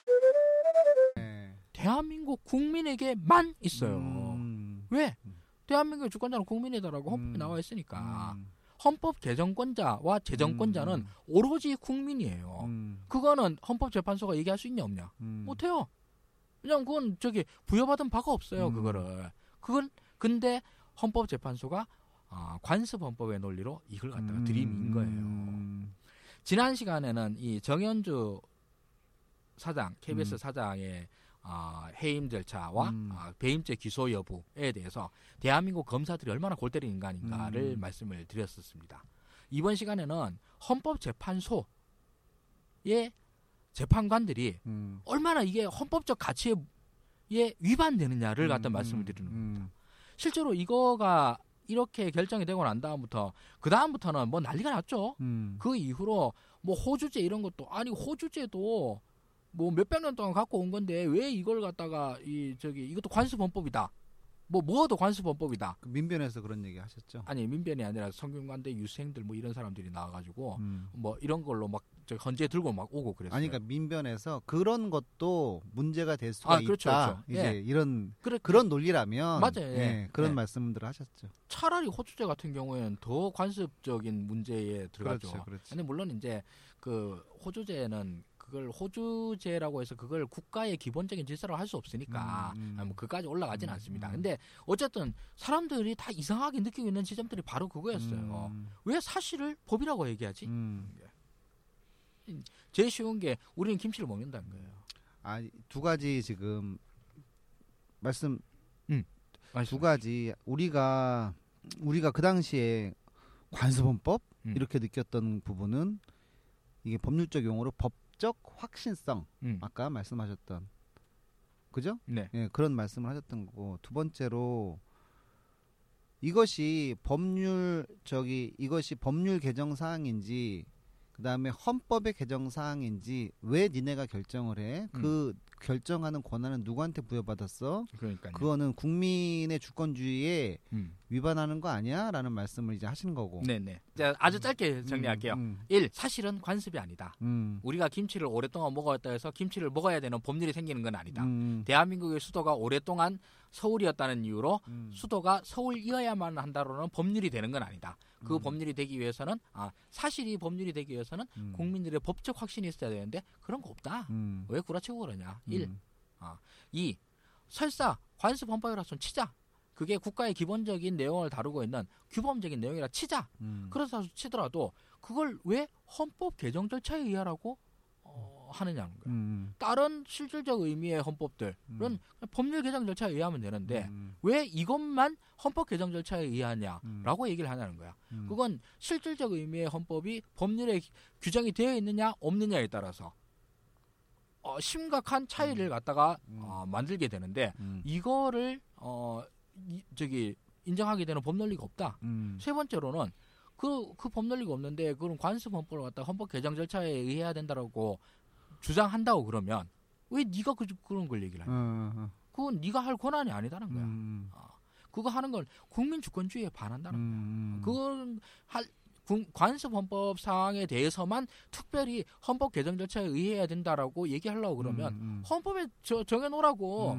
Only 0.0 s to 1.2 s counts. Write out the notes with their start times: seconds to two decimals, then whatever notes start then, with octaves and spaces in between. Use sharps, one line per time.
0.08 B4
0.21 C5
0.33 D5
0.64 E5
0.74 E5
0.85 D5
0.96 C5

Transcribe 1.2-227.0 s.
네. 대한민국 국민에게만 있어요. 음. 왜? 음. 대한민국의 주권자는 국민이다라고 헌법에 음. 나와 있으니까 음. 헌법 개정권자와 재정권자는 음. 오로지 국민이에요. 음. 그거는 헌법재판소가 얘기할 수 있냐 없냐? 음. 못해요. 그냥 그건 저기 부여받은 바가 없어요. 음. 그거를. 그건 근데 헌법재판소가 아, 관습헌법의 논리로 이걸 갖다가 음. 들이민 거예요. 음. 지난 시간에는 이 정현주 사장, KBS 음. 사장의 아, 해임 절차와 음. 아, 배임죄 기소 여부에 대해서 대한민국 검사들이 얼마나 골 때리는 인간인가를 음. 말씀을 드렸었습니다. 이번 시간에는 헌법재판소의 재판관들이 음. 얼마나 이게 헌법적 가치에 위반되느냐를 갖다 음. 말씀을 드리는 겁니다. 음. 실제로 이거가 이렇게 결정이 되고 난 다음부터 그 다음부터는 뭐 난리가 났죠. 음. 그 이후로 뭐 호주제 이런 것도 아니 호주제도 뭐 몇백 년 동안 갖고 온 건데 왜 이걸 갖다가 이 저기 이것도 관습헌법이다. 뭐 뭐도 관습헌법이다. 그 민변에서 그런 얘기 하셨죠. 아니 민변이 아니라 성균관대 유생들 뭐 이런 사람들이 나와가지고 음. 뭐 이런 걸로 막저 헌재 들고 막 오고 그랬어요. 아니 그러니까 민변에서 그런 것도 문제가 될 수가 아, 그렇죠, 있다. 그렇죠. 이제 예. 이런 그래, 그런 논리라면 맞아요, 예. 예, 그런 예. 말씀들을 하셨죠. 차라리 호주제 같은 경우에는 더 관습적인 문제에 들어가죠. 그렇죠, 그렇죠. 근데 물론 이제 그 호주제는 그걸 호주제라고 해서 그걸 국가의 기본적인 질서로 할수 없으니까 음, 음. 아, 뭐 그까지 올라가진 음, 않습니다. 음. 근데 어쨌든 사람들이 다 이상하게 느끼고 있는 지점들이 바로 그거였어요. 음. 왜 사실을 법이라고 얘기하지? 음. 제일 쉬운 게 우리는 김치를 먹는다는 거예요. 아, 두 가지 지금 말씀. 두 가지 우리가 우리가 그 당시에 관습헌법 음. 이렇게 느꼈던 부분은 이게 법률적 용어로 법적 확신성 음. 아까 말씀하셨던 그죠? 네. 예, 그런 말씀을 하셨던 거고 두 번째로 이것이 법률 저기 이것이 법률 개정 사항인지 그다음에 헌법의 개정 사항인지 왜 니네가 결정을 해? 그 결정하는 권한은 누구한테 부여받았어? 그러니까요. 그거는 국민의 주권주의에 음. 위반하는 거 아니야?라는 말씀을 이제 하신 거고. 네네. 자, 아주 짧게 정리할게요. 음, 1. 사실은 관습이 아니다. 음, 우리가 김치를 오랫동안 먹었다 해서 김치를 먹어야 되는 법률이 생기는 건 아니다. 음, 대한민국의 수도가 오랫동안 서울이었다는 이유로 음, 수도가 서울이어야만 한다로는 법률이 되는 건 아니다. 그 음. 법률이 되기 위해서는 아 사실이 법률이 되기 위해서는 음, 국민들의 법적 확신이 있어야 되는데 그런 거 없다. 음, 왜 구라치고 그러냐? 일, 음, 2. 설사 관습 헌법이라 손 치자. 그게 국가의 기본적인 내용을 다루고 있는 규범적인 내용이라 치자. 음, 그렇다 치더라도 그걸 왜 헌법 개정 절차에 의하라고 어, 하느냐는 거예요. 음, 다른 실질적 의미의 헌법들은 음. 법률 개정 절차에 의하면 되는데 음, 왜 이것만 헌법 개정 절차에 의하냐라고 음. 얘기를 하냐는 거야. 음, 그건 실질적 의미의 헌법이 법률에 규정이 되어 있느냐 없느냐에 따라서 어, 심각한 차이를 갖다가 음. 어, 만들게 되는데 음, 이거를 어, 이, 저기 인정하게 되는 법 논리가 없다. 음, 세 번째로는 그, 그법 논리가 없는데 그런 관습 헌법을 갖다 헌법 개정 절차에 의해야 된다라고 주장한다고 그러면 왜 네가 그, 그런 걸 얘기를 하냐? 어, 어, 그건 네가 할 권한이 아니다는 거야. 음, 아, 그거 하는 건 국민 주권주의에 반한다는 거야. 음, 그건 할 군- 관습 헌법 사항에 대해서만 특별히 헌법 개정 절차에 의해야 된다라고 얘기하려고 그러면 음, 헌법에 저, 정해놓으라고. 음,